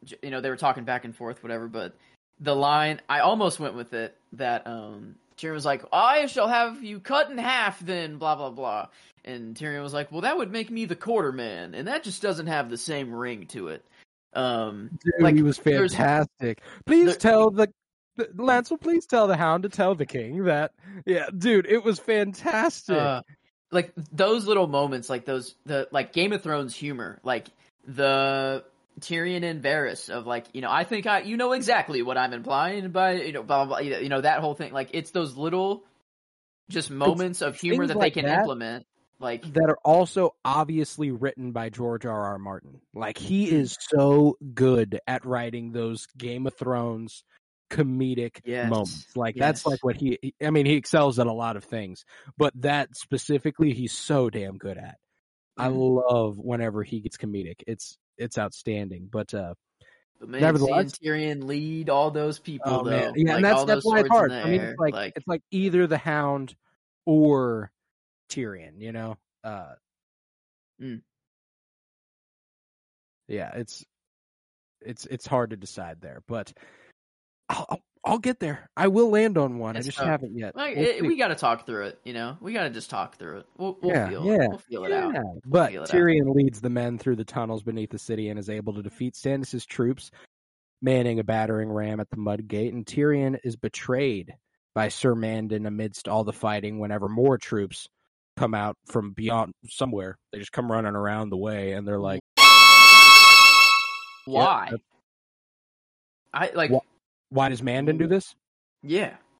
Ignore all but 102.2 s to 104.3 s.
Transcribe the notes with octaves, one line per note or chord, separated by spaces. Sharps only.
C#6 E6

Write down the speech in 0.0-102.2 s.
you know they were talking back and forth, whatever. But the line, I almost went with it that um Tyrion was like, "I shall have you cut in half," then blah blah blah, and Tyrion was like, "Well, that would make me the quarter man, and that just doesn't have the same ring to it." Um, Dude, like he was fantastic. Please there- tell the, the Lancel. Please tell the Hound to tell the King that. Yeah, dude, it was fantastic. Uh, like those little moments, like those the like Game of Thrones humor, like the Tyrion and Varys of like you know I think I you know exactly what I'm implying by you know blah blah, blah you know, that whole thing like it's those little just moments of humor that like they can that implement like that are also obviously written by George R. R. Martin. Like he is so good at writing those Game of Thrones comedic Yes. moments. Like that's like what he. I mean, he excels at a lot of things, but that specifically, he's so damn good at. I Mhm. love whenever he gets comedic. It's it's outstanding. But uh, but man, nevertheless- Tyrion lead all those people oh though man, yeah, like, and that's that's why it's hard. I mean, it's like, it's like either the Hound or Tyrion. You know. Uh, Mm. Yeah, it's it's it's hard to decide there, but I'll I'll, get there. I will land on one. It's I just tough. haven't yet. like, We'll it- we got to talk through it you know we got to just talk through it we'll, we'll Yeah, feel yeah, we'll feel it out Yeah, but it out. Tyrion leads the men through the tunnels beneath the city and is able to defeat Stannis' troops, manning a battering ram at the mud gate. And Tyrion is betrayed by Sir Mandon amidst all the fighting. Whenever more troops come out from beyond somewhere, they just come running around the way, and they're like,